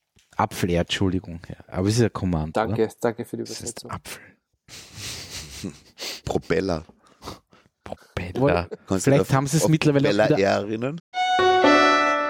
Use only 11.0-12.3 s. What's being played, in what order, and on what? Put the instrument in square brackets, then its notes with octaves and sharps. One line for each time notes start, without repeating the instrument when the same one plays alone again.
[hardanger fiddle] F#5
[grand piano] F#4
[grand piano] D4 [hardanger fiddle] E5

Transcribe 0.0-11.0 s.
Apfel R, Entschuldigung. Ja, aber es ist ja Command. danke, Oder? danke für die Das ist Übersetzung. Apfel. Propeller. Du Vielleicht auf- haben sie es mittlerweile Propeller wieder-?